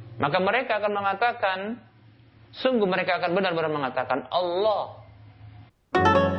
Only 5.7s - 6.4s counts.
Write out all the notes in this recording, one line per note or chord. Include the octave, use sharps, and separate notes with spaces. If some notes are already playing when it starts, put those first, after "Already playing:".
F#2 E3 G#3 C#4 F#4
A4
C#5